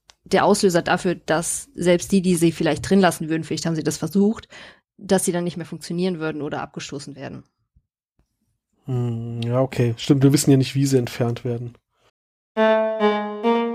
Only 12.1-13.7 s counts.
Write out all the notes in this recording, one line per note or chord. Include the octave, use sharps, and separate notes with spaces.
A3
G#3
A#3